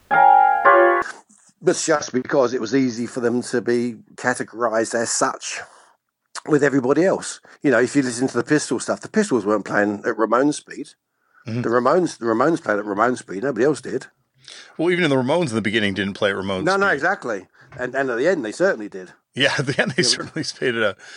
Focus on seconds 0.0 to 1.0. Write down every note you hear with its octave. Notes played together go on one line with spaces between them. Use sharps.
A#4 F5 G5 G#5
F4 G4 B4 C#5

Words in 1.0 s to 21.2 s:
But it's just because it was easy for them to be categorized as such with everybody else. You know, if you listen to the Pistol stuff, the Pistols weren't playing at Ramones speed. Mm-hmm. The Ramones, the Ramones played at Ramones speed. Nobody else did. Well, even in the Ramones in the beginning didn't play at Ramones. No, no, exactly. And and at the end, they certainly did. Yeah, at the end they certainly stayed at a,